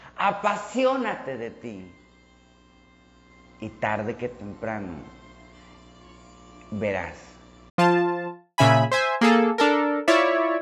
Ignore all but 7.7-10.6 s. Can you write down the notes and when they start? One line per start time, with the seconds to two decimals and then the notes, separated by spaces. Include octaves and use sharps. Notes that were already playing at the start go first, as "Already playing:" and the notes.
7.78 F3 F4 A5
8.58 A#2 C#3 E5 G#5 B5
8.91 C5 E5 G#5
9.21 A#3 G#4 A4
9.58 D4 A4 A#4
10.08 E4 F4 C#5 D5 E5